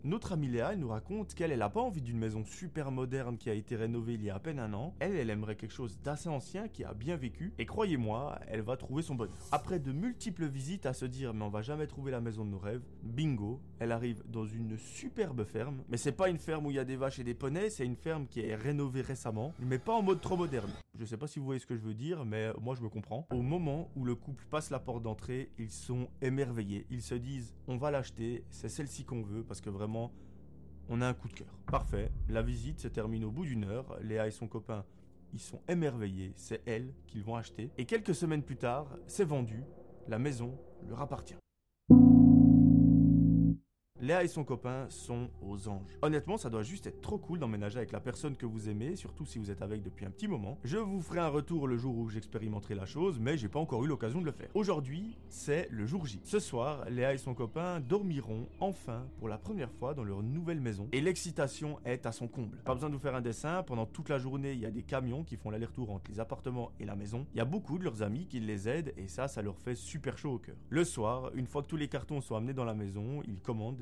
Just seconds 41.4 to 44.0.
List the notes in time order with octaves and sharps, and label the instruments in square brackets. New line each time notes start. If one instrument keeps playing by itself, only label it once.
[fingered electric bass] A1 B3 C#4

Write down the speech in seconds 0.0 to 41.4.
Notre amie Léa, elle nous raconte qu'elle, elle a pas envie d'une maison super moderne qui a été rénovée il y a à peine un an. Elle, elle aimerait quelque chose d'assez ancien qui a bien vécu. Et croyez-moi, elle va trouver son bonheur. Après de multiples visites à se dire, mais on va jamais trouver la maison de nos rêves, bingo, elle arrive dans une superbe ferme. Mais c'est pas une ferme où il y a des vaches et des c'est une ferme qui est rénovée récemment, mais pas en mode trop moderne. Je sais pas si vous voyez ce que je veux dire, mais moi je me comprends. Au moment où le couple passe la porte d'entrée, ils sont émerveillés. Ils se disent, on va l'acheter, c'est celle-ci qu'on veut, parce que vraiment, on a un coup de cœur. Parfait, la visite se termine au bout d'une heure. Léa et son copain, ils sont émerveillés, c'est elle qu'ils vont acheter. Et quelques semaines plus tard, c'est vendu, la maison leur appartient.